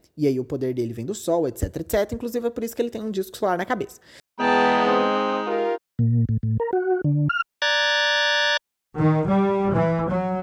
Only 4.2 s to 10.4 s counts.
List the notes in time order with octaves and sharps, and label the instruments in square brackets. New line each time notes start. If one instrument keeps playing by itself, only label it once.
[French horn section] E2 B3 [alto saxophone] G#3 [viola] G5 A5 [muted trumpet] A#5
[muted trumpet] C4 [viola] D#4
[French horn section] F4 G4 A#4
[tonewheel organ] A#2
A2
A2
A#4
F#4
D3
F6
D5 A#5 F#6 G#6 A6
[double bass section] D#3
G3
E3
F#3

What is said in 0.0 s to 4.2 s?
E aí o poder dele vem do Sol, etc, etc. Inclusive é por isso que ele tem um disco solar na cabeça.